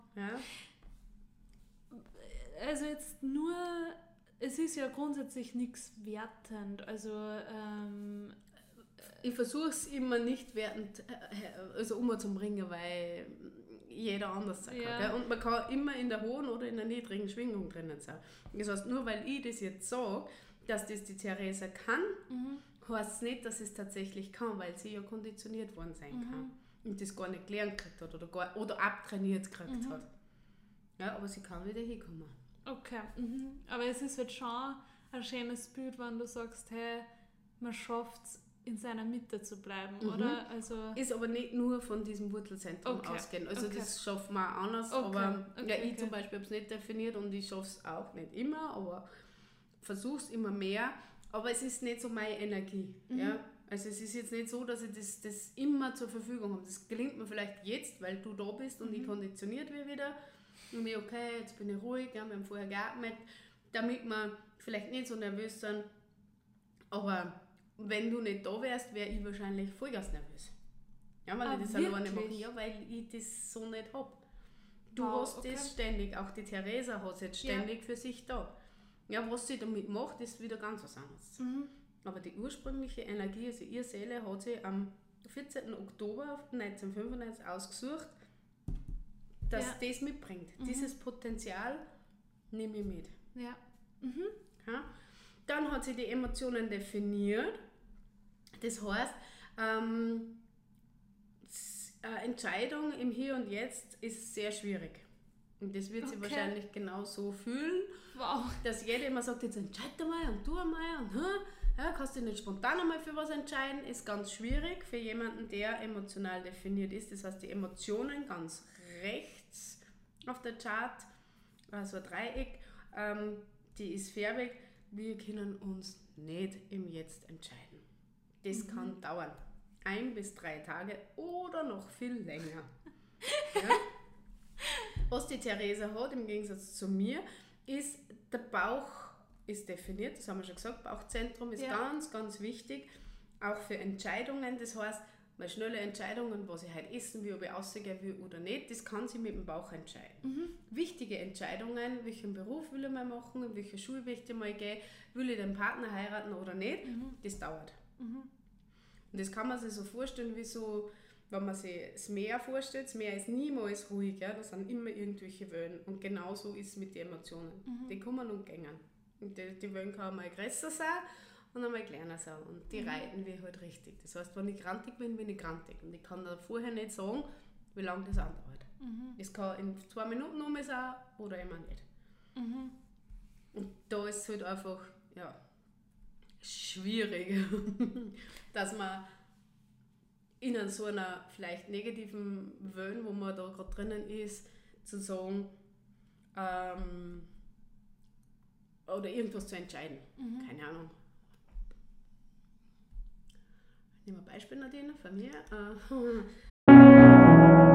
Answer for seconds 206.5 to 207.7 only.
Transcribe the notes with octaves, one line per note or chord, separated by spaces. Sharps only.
B2 C#4
B1
E3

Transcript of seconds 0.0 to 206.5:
Ja? Also jetzt nur, es ist ja grundsätzlich nichts wertend. Also ähm, ich versuche es immer nicht wertend, äh, also um zum Ringen, weil jeder anders sein kann. Ja. Und man kann immer in der hohen oder in der niedrigen Schwingung drinnen sein. Das heißt, nur weil ich das jetzt sage, dass das die Theresa kann, mhm heißt es nicht, dass es tatsächlich kann, weil sie ja konditioniert worden sein mhm. kann und das gar nicht gelernt gekriegt hat oder, gar, oder abtrainiert gekriegt mhm. hat. Ja, aber sie kann wieder hinkommen. Okay, mhm. aber es ist halt schon ein schönes Bild, wenn du sagst, hey, man schafft es, in seiner Mitte zu bleiben, mhm. oder? Also ist aber nicht nur von diesem Wurzelzentrum okay. ausgehen. Also okay. das schafft man auch anders, okay. aber ja, ich zum Beispiel habe es nicht definiert und ich schaffe es auch nicht immer, aber versuche es immer mehr aber es ist nicht so meine Energie. Mhm. Ja? Also es ist jetzt nicht so, dass ich das, das immer zur Verfügung habe. Das gelingt mir vielleicht jetzt, weil du da bist und mhm. ich konditioniert werde wieder. Und mir, okay, jetzt bin ich ruhig, ja, wir haben vorher geatmet, damit wir vielleicht nicht so nervös sind. Aber wenn du nicht da wärst, wäre ich wahrscheinlich vollgas nervös. Ja, weil ah, ich das wirklich? alleine mache, ja, weil ich das so nicht habe. Du wow, hast okay. das ständig, auch die Theresa hat es jetzt ständig ja. für sich da. Ja, was sie damit macht, ist wieder ganz was anderes. Mhm. Aber die ursprüngliche Energie, also ihre Seele, hat sie am 14. Oktober 1995 ausgesucht, dass ja. das mitbringt. Mhm. Dieses Potenzial nehme ich mit. Ja. Mhm. ja. Dann hat sie die Emotionen definiert. Das heißt, ähm, Entscheidung im Hier und Jetzt ist sehr schwierig. Und das wird okay. sie wahrscheinlich genau so fühlen, wow. dass jeder immer sagt, jetzt entscheide mal und tu mal und ja, kannst du nicht spontan einmal für was entscheiden, ist ganz schwierig für jemanden, der emotional definiert ist. Das heißt, die Emotionen ganz rechts auf der Chart, also ein Dreieck, ähm, die ist färbig. Wir können uns nicht im Jetzt entscheiden. Das mhm. kann dauern. Ein bis drei Tage oder noch viel länger. ja? Was die Theresa hat, im Gegensatz zu mir, ist, der Bauch ist definiert, das haben wir schon gesagt, Bauchzentrum ist ja. ganz, ganz wichtig, auch für Entscheidungen. Das heißt, mal schnelle Entscheidungen, was ich heute essen will, ob ich ausgehen will oder nicht, das kann sie mit dem Bauch entscheiden. Mhm. Wichtige Entscheidungen, welchen Beruf will ich mal machen, in welche Schule will ich mal gehen, will ich den Partner heiraten oder nicht, mhm. das dauert. Mhm. Und das kann man sich so vorstellen wie so wenn man sich das Meer vorstellt, das Meer ist niemals ruhig, ja? da sind immer irgendwelche Wellen. Und genauso ist es mit den Emotionen. Mhm. Die kommen und gehen. Und die, die Wellen kann einmal größer sein und einmal kleiner sein. Und die mhm. reiten wir halt richtig. Das heißt, wenn ich grantig bin, bin ich grantig. Und ich kann da vorher nicht sagen, wie lange das andauert. Mhm. Es kann in zwei Minuten um sein oder immer nicht. Mhm. Und da ist es halt einfach, ja, schwierig, dass man in so einer vielleicht negativen Wellen, wo man da gerade drinnen ist, zu sagen, ähm, oder irgendwas zu entscheiden. Mhm. Keine Ahnung. Nehmen wir ein Beispiel, Nadine, von mir. Äh,